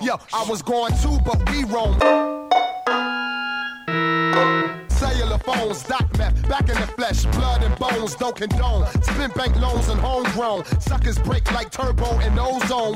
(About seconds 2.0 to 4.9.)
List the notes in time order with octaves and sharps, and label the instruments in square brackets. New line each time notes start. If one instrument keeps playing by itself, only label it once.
[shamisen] D4 C5 D#5
F#5
[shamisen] B3 [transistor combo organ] G#5 F6
[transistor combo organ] E3 A#4 E5
[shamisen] F#4 C5